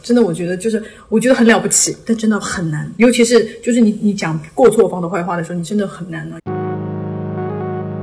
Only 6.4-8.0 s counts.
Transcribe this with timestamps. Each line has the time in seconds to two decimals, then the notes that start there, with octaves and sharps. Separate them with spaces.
6.46 G#2 D#3 F#3 F#4
7.38 F#4
7.50 G#4
7.60 F#4